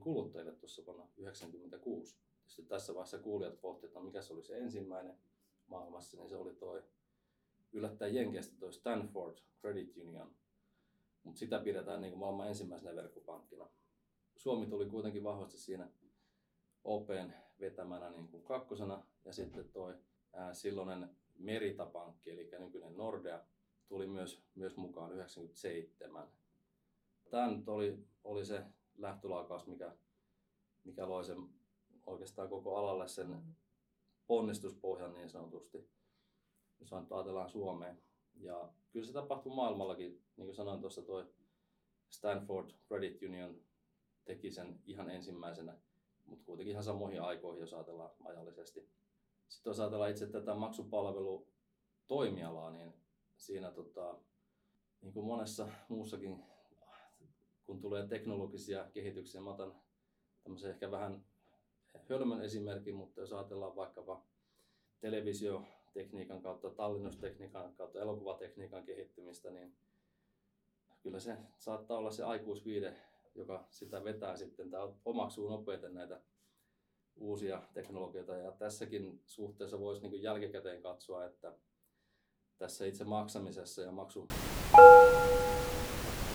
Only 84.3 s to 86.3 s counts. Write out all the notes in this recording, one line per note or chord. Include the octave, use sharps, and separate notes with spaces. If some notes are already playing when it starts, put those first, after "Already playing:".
B4 G#5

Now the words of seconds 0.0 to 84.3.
kuluttajille tuossa vuonna 1996. Tietysti tässä vaiheessa kuulijat pohtivat, että mikä se oli se ensimmäinen maailmassa, niin se oli toi yllättäen Jenkeistä toi Stanford Credit Union. Mutta sitä pidetään niin kuin maailman ensimmäisenä verkkopankkina. Suomi tuli kuitenkin vahvasti siinä Open vetämänä niin kuin kakkosena ja sitten toi ää, silloinen Merita-pankki, eli nykyinen Nordea, tuli myös, myös mukaan 97. Tämä nyt oli, oli se lähtölaukaus, mikä, mikä loi sen oikeastaan koko alalle sen ponnistuspohjan niin sanotusti, jos ajatellaan Suomeen. Ja kyllä se tapahtui maailmallakin, niin kuin sanoin tuossa, tuo Stanford Credit Union teki sen ihan ensimmäisenä, mutta kuitenkin ihan samoihin aikoihin, jos ajatellaan ajallisesti. Sitten jos ajatellaan itse tätä maksupalvelutoimialaa, niin siinä tota, niin kuin monessa muussakin, kun tulee teknologisia kehityksiä, mä otan tämmöisen ehkä vähän hölmön esimerkin, mutta jos ajatellaan vaikkapa televisiotekniikan kautta, tallennustekniikan kautta, elokuvatekniikan kehittymistä, niin kyllä se saattaa olla se aikuisviide, joka sitä vetää sitten tai omaksuu nopeiten näitä uusia teknologioita. Ja tässäkin suhteessa voisi niin jälkikäteen katsoa, että tässä itse maksamisessa ja maksu,